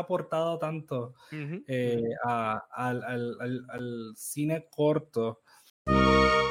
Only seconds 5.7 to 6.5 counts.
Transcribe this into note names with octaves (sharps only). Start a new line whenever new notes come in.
C2 A#4 D#5 C#6